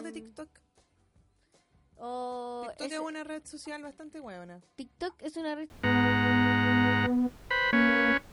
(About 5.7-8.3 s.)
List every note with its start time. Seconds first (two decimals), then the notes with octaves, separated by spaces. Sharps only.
5.84 G#2 B3 F#5 A#5
7.51 B4 C5 B5
7.73 A#3 C#4 B4 C#5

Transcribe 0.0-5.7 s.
de TikTok. O TikTok es una red social bastante buena. TikTok es una red